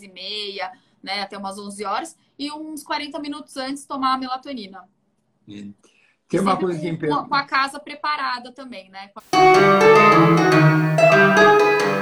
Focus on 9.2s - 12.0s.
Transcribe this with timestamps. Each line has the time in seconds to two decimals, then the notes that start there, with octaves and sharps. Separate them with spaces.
9.33 F#4
9.54 G3
9.81 A4
9.95 G#3
10.12 E3
10.37 F#4
10.52 D#3
10.98 E5
11.12 G3
11.37 G#4
11.59 B4
11.80 G2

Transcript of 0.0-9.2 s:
e meia, né, até umas 11 horas, e uns 40 minutos antes tomar a melatonina. Tem uma coisa que com, com a casa preparada também, né? Com